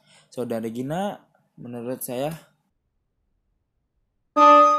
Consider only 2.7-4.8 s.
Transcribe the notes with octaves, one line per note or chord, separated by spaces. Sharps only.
D4 D#6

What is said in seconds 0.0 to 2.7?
Saudari Gina menurut saya